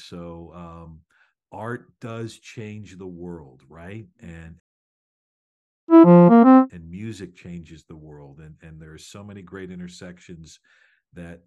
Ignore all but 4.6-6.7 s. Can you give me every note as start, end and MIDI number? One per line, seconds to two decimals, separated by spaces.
5.91 6.05 64
6.05 6.26 53
6.29 6.44 58
6.44 6.59 60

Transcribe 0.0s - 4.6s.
So um art does change the world right? And